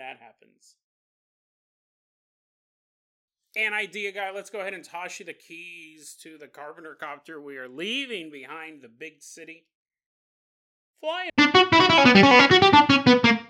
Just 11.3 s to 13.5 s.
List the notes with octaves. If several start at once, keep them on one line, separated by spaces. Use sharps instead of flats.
D4
F#4
E4
F#4
E4
C#4
B3
G3
C#4
B3
C#4
F#4
G4
D4
C#4
B3
A#3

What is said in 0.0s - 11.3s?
that happens. An idea guy, let's go ahead and toss you the keys to the Carpenter copter. We are leaving behind the big city. Fly